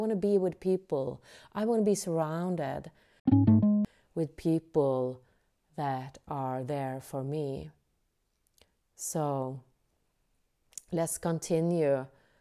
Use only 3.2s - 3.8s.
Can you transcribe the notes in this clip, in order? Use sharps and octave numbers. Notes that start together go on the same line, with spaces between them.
C4
G#2 C#4
G#2 A3
G#3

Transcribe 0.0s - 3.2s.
want to be with people. I want to be surrounded